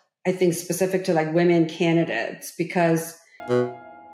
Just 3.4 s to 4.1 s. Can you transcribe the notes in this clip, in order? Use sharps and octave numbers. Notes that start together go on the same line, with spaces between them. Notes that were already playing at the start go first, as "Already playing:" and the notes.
Already playing: F5 G#5
B2